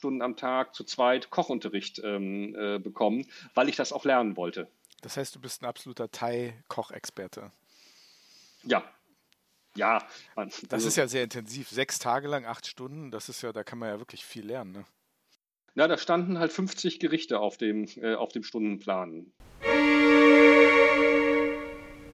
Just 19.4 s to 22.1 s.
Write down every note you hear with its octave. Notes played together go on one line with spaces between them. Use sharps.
D4 A#4 C#5